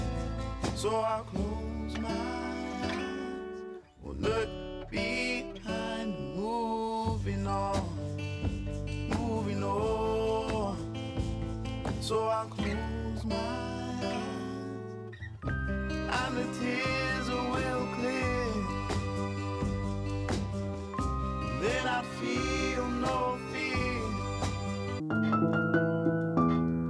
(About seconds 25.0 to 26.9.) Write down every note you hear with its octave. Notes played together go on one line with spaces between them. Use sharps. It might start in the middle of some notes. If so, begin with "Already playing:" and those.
Already playing: D#3
A2 F6
E6
E3
F6
E3 F#6
E3
E2 D6